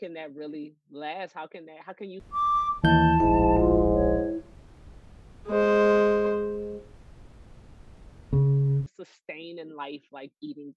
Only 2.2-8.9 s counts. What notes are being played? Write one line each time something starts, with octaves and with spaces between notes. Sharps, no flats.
D6
D#2 E3 A5 G6
D1 A#1 G#2 E4
F4
C#5
G#3 C5
C#3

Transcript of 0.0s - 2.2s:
can that really last? How can that how can you